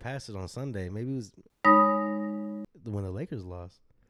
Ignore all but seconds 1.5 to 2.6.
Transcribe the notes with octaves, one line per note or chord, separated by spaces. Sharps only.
G#3 D#4 C#5 B5 D#6 A#6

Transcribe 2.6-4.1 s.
when the Lakers lost.